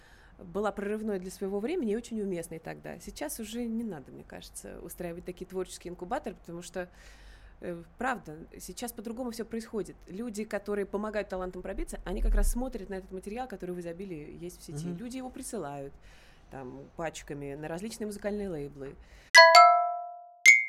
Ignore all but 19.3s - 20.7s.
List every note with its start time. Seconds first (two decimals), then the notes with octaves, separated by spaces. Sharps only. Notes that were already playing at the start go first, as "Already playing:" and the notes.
19.35 E5 B5 G#6 B6
19.55 F5 E6
20.46 C7 C#7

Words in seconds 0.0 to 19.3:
была прорывной для своего времени и очень уместной тогда. Сейчас уже не надо, мне кажется, устраивать такие творческие инкубаторы, потому что Правда, сейчас по-другому все происходит. Люди, которые помогают талантам пробиться, они как раз смотрят на этот материал, который в изобилии есть в сети. Мгм. Люди его присылают там, пачками на различные музыкальные лейблы.